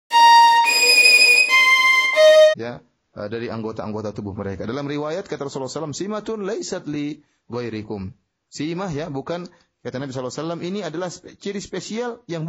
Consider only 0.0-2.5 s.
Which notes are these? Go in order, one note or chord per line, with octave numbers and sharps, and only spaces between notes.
A#5
D#7
C6
D#5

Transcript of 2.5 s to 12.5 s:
ya, uh, dari anggota-anggota tubuh mereka. Dalam riwayat kata Rasulullah SAW, simatun laisat li ghairikum. Simah ya, bukan Kata Nabi SAW, ini adalah ciri spesial yang